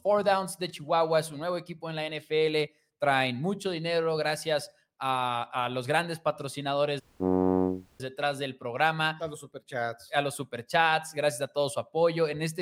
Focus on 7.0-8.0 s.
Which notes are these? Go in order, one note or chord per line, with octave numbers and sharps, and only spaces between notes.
F#2